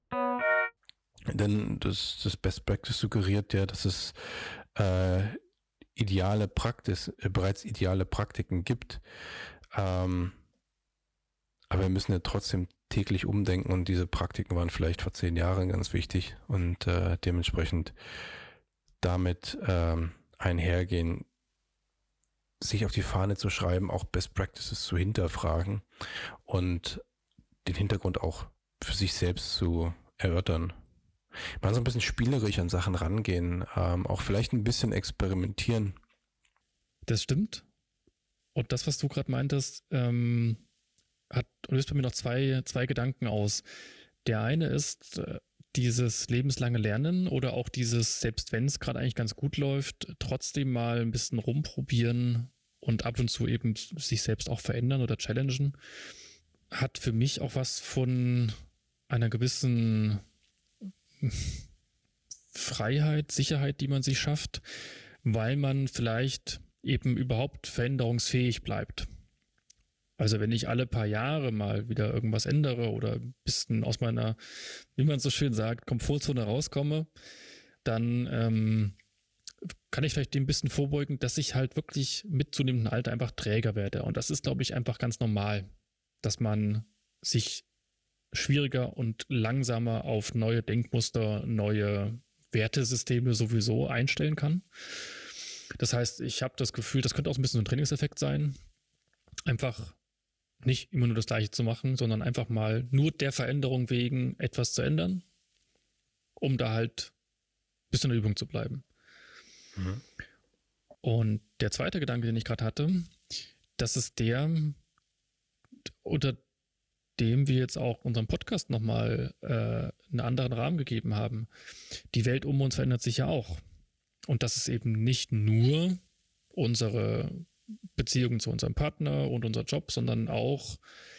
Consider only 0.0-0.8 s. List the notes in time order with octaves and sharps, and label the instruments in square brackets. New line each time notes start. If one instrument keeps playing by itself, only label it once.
[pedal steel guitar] B3 [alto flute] C#5
[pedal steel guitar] F#4 A#4 [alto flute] D#5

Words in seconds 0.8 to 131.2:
Denn das, das Best Practice suggeriert ja, dass es äh, ideale Praxis, äh, bereits ideale Praktiken gibt. Ähm, aber wir müssen ja trotzdem täglich umdenken und diese Praktiken waren vielleicht vor zehn Jahren ganz wichtig und äh, dementsprechend damit ähm, einhergehen, sich auf die Fahne zu schreiben, auch Best Practices zu hinterfragen und den Hintergrund auch für sich selbst zu erörtern. Mal so ein bisschen spielerisch an Sachen rangehen, ähm, auch vielleicht ein bisschen experimentieren. Das stimmt. Und das, was du gerade meintest, ähm, hat löst bei mir noch zwei, zwei Gedanken aus. Der eine ist äh, dieses lebenslange Lernen oder auch dieses, selbst wenn es gerade eigentlich ganz gut läuft, trotzdem mal ein bisschen rumprobieren und ab und zu eben sich selbst auch verändern oder challengen, hat für mich auch was von einer gewissen Freiheit, Sicherheit, die man sich schafft, weil man vielleicht eben überhaupt veränderungsfähig bleibt. Also wenn ich alle paar Jahre mal wieder irgendwas ändere oder ein bisschen aus meiner, wie man so schön sagt, Komfortzone rauskomme, dann ähm, kann ich vielleicht dem ein bisschen vorbeugen, dass ich halt wirklich mit zunehmendem Alter einfach träger werde. Und das ist, glaube ich, einfach ganz normal, dass man sich schwieriger und langsamer auf neue Denkmuster, neue Wertesysteme sowieso einstellen kann. Das heißt, ich habe das Gefühl, das könnte auch ein bisschen so ein Trainingseffekt sein. Einfach nicht immer nur das Gleiche zu machen, sondern einfach mal nur der Veränderung wegen etwas zu ändern, um da halt bis in der Übung zu bleiben. Mhm. Und der zweite Gedanke, den ich gerade hatte, das ist der, unter dem wir jetzt auch unserem Podcast nochmal äh, einen anderen Rahmen gegeben haben. Die Welt um uns verändert sich ja auch. Und das ist eben nicht nur unsere Beziehungen zu unserem Partner und unser Job, sondern auch